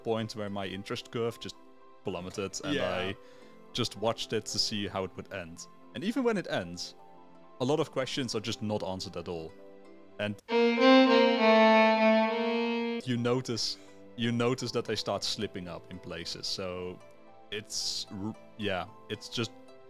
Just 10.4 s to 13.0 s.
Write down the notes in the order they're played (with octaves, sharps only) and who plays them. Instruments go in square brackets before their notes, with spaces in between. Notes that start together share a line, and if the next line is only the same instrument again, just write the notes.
[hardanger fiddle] A#3
C4
A#3
A3
A3
A#3